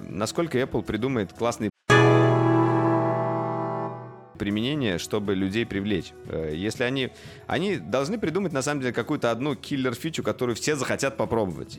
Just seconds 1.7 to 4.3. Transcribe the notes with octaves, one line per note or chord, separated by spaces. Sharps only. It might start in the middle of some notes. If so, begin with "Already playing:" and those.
B2 E3 G3 A3 E4 G#4 D5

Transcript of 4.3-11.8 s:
применения, чтобы людей привлечь. Э, Если они... Они должны придумать, на самом деле, какую-то одну киллер-фичу, которую все захотят попробовать.